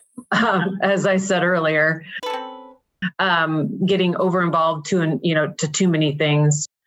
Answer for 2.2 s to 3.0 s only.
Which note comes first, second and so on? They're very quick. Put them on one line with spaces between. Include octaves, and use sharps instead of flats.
B4 A4 C#4 C4